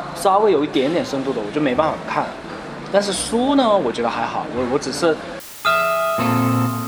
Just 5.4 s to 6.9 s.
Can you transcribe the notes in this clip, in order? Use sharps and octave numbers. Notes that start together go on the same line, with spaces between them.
G#4 E5 D#6 F6
A#2 C4 A4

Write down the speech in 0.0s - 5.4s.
稍微有一点点深度的我就没办法看。但是书呢，我觉得还好，我我只是